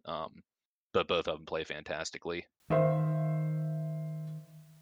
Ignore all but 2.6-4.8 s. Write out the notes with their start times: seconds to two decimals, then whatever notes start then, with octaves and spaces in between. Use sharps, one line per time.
2.70 D#3 C5 E5 F5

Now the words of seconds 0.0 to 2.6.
Um, but both of them play fantastically.